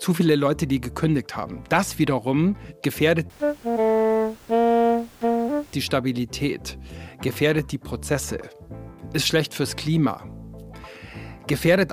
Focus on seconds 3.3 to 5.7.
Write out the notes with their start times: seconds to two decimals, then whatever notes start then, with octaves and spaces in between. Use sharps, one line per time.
3.42 D4
3.65 A#3
3.77 A3
4.50 A#3
5.23 A#3
5.49 D4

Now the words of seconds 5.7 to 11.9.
die Stabilität, gefährdet die Prozesse, ist schlecht fürs Klima, gefährdet